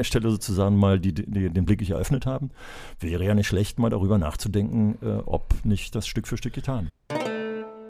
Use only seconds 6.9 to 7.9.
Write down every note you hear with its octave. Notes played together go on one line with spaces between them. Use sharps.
D3
D#4
C4
A3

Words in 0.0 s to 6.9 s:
Stelle sozusagen mal die, die, den Blick eröffnet haben, wäre ja nicht schlecht, mal darüber nachzudenken, äh, ob nicht das Stück für Stück getan